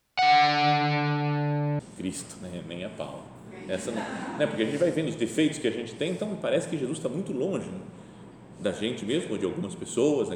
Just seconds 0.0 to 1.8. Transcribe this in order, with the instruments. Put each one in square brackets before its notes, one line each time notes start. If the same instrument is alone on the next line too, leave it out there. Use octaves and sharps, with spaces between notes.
[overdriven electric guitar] D3 F#5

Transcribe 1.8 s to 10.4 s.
Cristo, né? nem a pau. Essa não, né? Porque a gente vai vendo os defeitos que a gente tem, então parece que Jesus está muito longe né? da gente mesmo, ou de algumas pessoas, né?